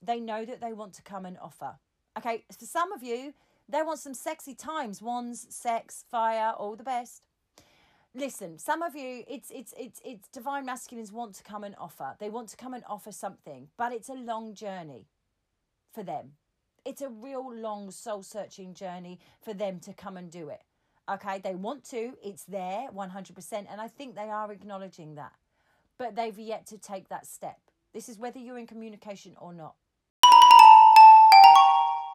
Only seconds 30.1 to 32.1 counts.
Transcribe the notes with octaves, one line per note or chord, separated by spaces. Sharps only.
B5
A#5
B5
A#5
A5
A5
G5
A#5
C#6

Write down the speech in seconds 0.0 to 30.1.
They know that they want to come and offer. Okay, for some of you, they want some sexy times, wands, sex, fire, all the best. Listen, some of you, it's it's it's it's divine masculines want to come and offer. They want to come and offer something, but it's a long journey for them. It's a real long soul searching journey for them to come and do it. Okay, they want to, it's there 100%, and I think they are acknowledging that. But they've yet to take that step. This is whether you're in communication or not.